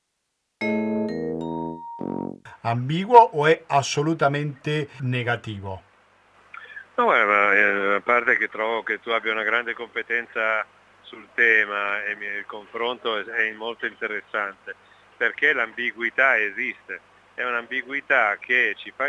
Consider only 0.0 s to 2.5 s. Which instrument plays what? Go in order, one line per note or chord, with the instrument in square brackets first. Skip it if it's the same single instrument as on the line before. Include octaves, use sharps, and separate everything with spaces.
[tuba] A2 [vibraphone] A3 G#4 D#5
[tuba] E2 [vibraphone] A#4
[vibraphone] A#5
[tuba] F#1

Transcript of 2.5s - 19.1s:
ambiguo o è assolutamente negativo? No, eh, a parte che trovo che tu abbia una grande competenza sul tema e il confronto è molto interessante, perché l'ambiguità esiste, è un'ambiguità che ci fa